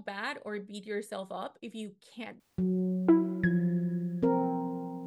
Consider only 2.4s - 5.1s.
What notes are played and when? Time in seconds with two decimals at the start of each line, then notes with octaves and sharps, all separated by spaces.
2.58 F#3
3.08 E4
3.44 F3 G#6
4.23 C4 A#4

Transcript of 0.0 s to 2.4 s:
bad or beat yourself up if you can't